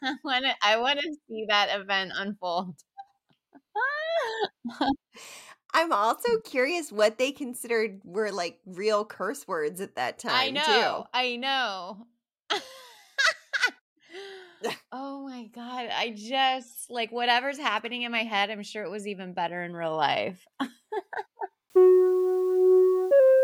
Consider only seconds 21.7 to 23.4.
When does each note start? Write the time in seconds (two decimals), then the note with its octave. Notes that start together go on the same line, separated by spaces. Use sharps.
21.75 F#4
23.11 C#5
23.20 C5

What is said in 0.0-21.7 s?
I want to, I want to see that event unfold. I'm also curious what they considered were like real curse words at that time. I know. Too. I know. oh my god! I just like whatever's happening in my head. I'm sure it was even better in real life.